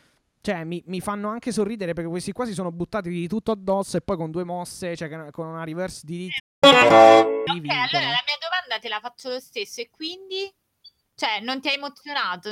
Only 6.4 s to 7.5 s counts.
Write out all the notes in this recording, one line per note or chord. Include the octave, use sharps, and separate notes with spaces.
C#4
B3
A#2
A2